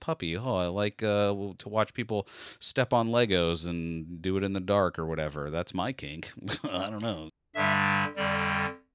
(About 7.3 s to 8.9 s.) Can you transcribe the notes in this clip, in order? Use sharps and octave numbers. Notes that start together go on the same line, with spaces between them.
G2 D3 G3 E5
F2 D3 G3 D5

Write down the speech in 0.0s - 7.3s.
puppy. Oh, I like uh, to watch people step on Legos and do it in the dark or whatever. That's my kink. I don't know.